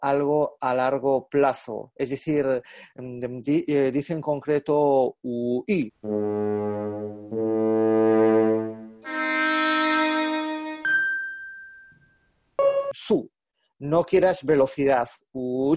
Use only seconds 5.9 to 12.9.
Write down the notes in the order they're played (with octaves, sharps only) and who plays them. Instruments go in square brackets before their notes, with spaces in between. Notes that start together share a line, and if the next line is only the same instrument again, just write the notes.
[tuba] G#2
A2
[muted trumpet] C4 [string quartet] D#4
[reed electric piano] G6
C#5